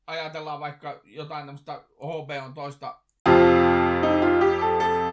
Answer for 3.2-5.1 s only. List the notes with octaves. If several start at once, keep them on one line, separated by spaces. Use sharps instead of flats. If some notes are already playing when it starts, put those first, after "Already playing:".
F2 C3 F3 F4
D#4
F4
G4
A4
A4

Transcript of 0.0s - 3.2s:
ajatellaan vaikka jotain tämmöistä on toista